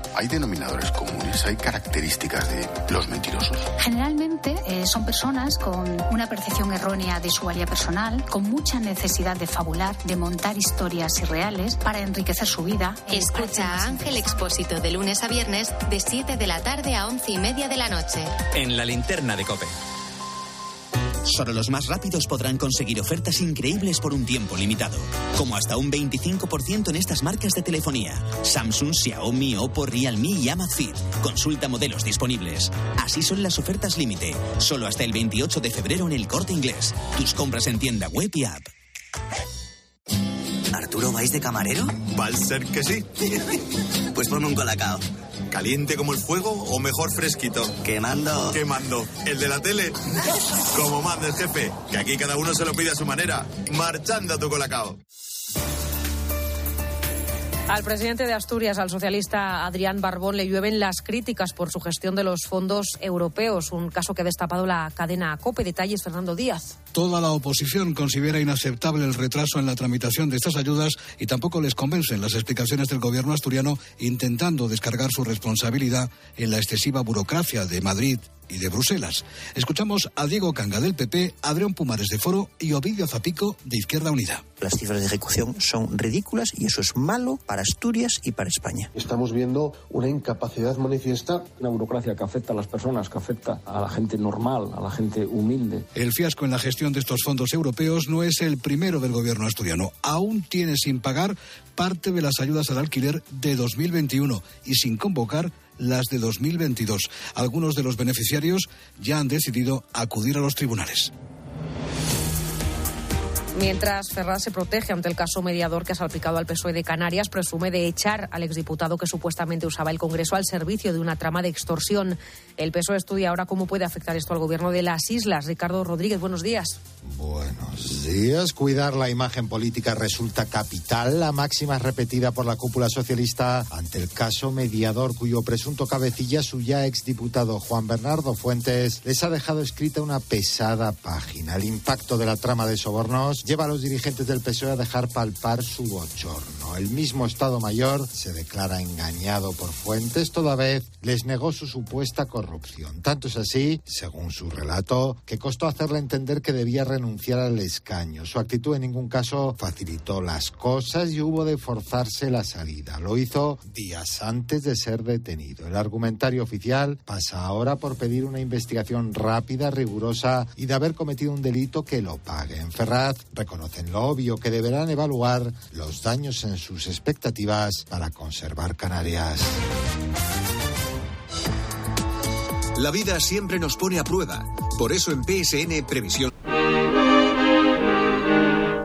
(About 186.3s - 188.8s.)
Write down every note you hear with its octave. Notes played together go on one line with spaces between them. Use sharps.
D#3 A#3 D#4 G4
C4 D#4 G#4 D5
C4 D#4 G#4 C5
D#3 G#3 C4 G4
D#3 G#3 D4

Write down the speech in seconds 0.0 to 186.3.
Hay denominadores comunes, hay características de los mentirosos. Generalmente eh, son personas con una percepción errónea de su valía personal, con mucha necesidad de fabular, de montar historias irreales para enriquecer su vida. Escucha a Ángel Expósito de lunes a viernes de 7 de la tarde a 11 y media de la noche. En la linterna de Cope. Solo los más rápidos podrán conseguir ofertas increíbles por un tiempo limitado, como hasta un 25% en estas marcas de telefonía: Samsung, Xiaomi, Oppo, Realme y Amazfit. Consulta modelos disponibles. Así son las ofertas límite, solo hasta el 28 de febrero en el Corte Inglés. Tus compras en tienda web y app. ¿Arturo vais de camarero? Va a ser que sí. pues ponme un colacao. ¿Caliente como el fuego o mejor fresquito? Quemando. Quemando. ¿El de la tele? como manda el jefe, que aquí cada uno se lo pide a su manera. Marchando a tu colacao. Al presidente de Asturias, al socialista Adrián Barbón, le llueven las críticas por su gestión de los fondos europeos, un caso que ha destapado la cadena COPE. Detalles, Fernando Díaz. Toda la oposición considera inaceptable el retraso en la tramitación de estas ayudas y tampoco les convencen las explicaciones del gobierno asturiano intentando descargar su responsabilidad en la excesiva burocracia de Madrid y de Bruselas. Escuchamos a Diego Canga del PP, Adrián Pumares de Foro y Ovidio Zapico de Izquierda Unida. Las cifras de ejecución son ridículas y eso es malo para Asturias y para España. Estamos viendo una incapacidad manifiesta. Una burocracia que afecta a las personas, que afecta a la gente normal, a la gente humilde. El fiasco en la gestión de estos fondos europeos no es el primero del gobierno asturiano. Aún tiene sin pagar parte de las ayudas al alquiler de 2021 y sin convocar las de 2022. Algunos de los beneficiarios ya han decidido acudir a los tribunales. Mientras Ferraz se protege ante el caso mediador que ha salpicado al PSOE de Canarias, presume de echar al exdiputado que supuestamente usaba el Congreso al servicio de una trama de extorsión. El PSOE estudia ahora cómo puede afectar esto al gobierno de las islas. Ricardo Rodríguez, buenos días. Buenos días. Cuidar la imagen política resulta capital. La máxima es repetida por la cúpula socialista ante el caso mediador cuyo presunto cabecilla, su ya exdiputado Juan Bernardo Fuentes, les ha dejado escrita una pesada página. El impacto de la trama de sobornos lleva a los dirigentes del PSOE a dejar palpar su bochorno. El mismo Estado Mayor se declara engañado por Fuentes, toda vez les negó su supuesta corrupción. Tanto es así, según su relato, que costó hacerle entender que debía renunciar al escaño. Su actitud en ningún caso facilitó las cosas y hubo de forzarse la salida. Lo hizo días antes de ser detenido. El argumentario oficial pasa ahora por pedir una investigación rápida, rigurosa y de haber cometido un delito que lo pague. En Ferraz reconocen lo obvio que deberán evaluar los daños en sus expectativas para conservar Canarias. La vida siempre nos pone a prueba. Por eso en PSN Previsión